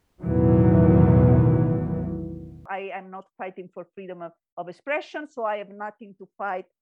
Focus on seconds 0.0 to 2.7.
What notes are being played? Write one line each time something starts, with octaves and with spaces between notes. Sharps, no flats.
A1 E2 B2 D#3 E3 F#3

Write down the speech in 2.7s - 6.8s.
I am not fighting for freedom of, of expression, so I have nothing to fight